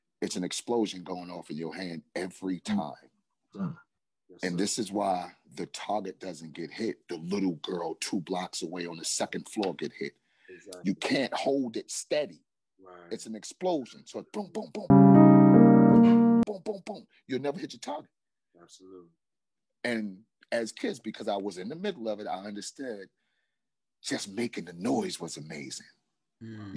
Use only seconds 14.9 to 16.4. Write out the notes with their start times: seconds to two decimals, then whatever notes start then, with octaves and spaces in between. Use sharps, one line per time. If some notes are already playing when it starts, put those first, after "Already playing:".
Already playing: C#3 G3
15.14 D#4
15.54 A#3
15.91 A#3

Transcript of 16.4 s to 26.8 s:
boom, boom, boom. You'll never hit your target. Absolutely. And as kids, because I was in the middle of it, I understood just making the noise was amazing. Mm.